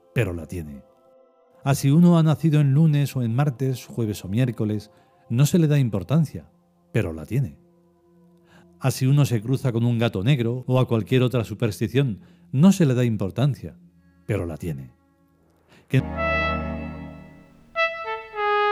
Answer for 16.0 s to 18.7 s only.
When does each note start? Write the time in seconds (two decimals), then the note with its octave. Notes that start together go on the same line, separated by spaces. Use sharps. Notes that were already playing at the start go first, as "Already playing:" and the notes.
Already playing: D#2 D#3 F#3 C#4
16.18 E5
17.77 E5
18.06 A4
18.35 G#4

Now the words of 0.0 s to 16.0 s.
pero la tiene. Así uno ha nacido en lunes o en martes, jueves o miércoles, no se le da importancia, pero la tiene. Así uno se cruza con un gato negro o a cualquier otra superstición, no se le da importancia, pero la tiene. Que